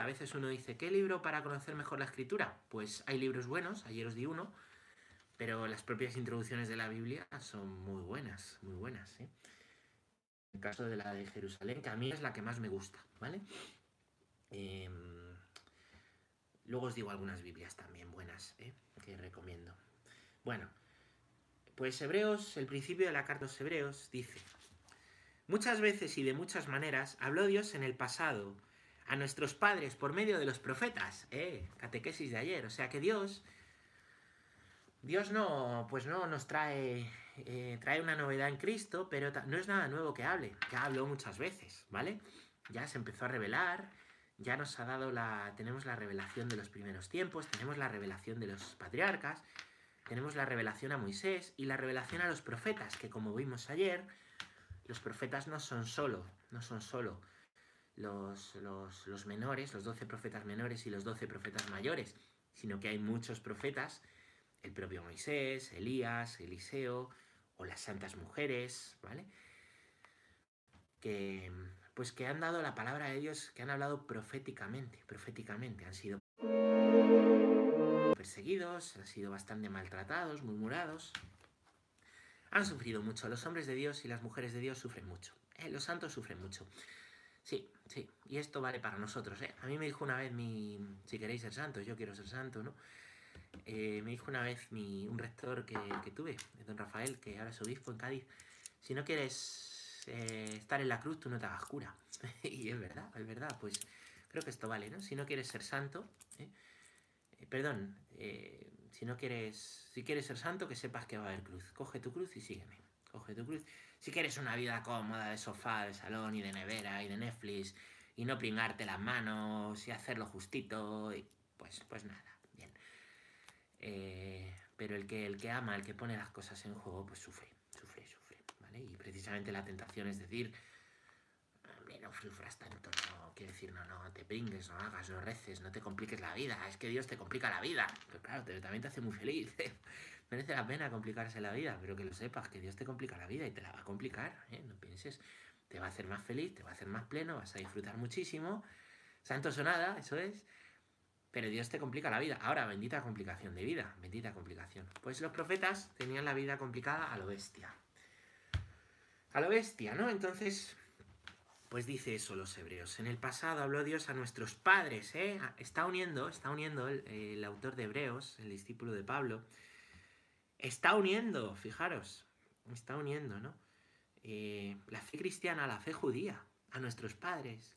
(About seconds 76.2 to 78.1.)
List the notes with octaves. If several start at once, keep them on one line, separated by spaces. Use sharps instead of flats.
A3 C4 D#4 A#4 C#5
D#3 A#3 D#4 A4 C5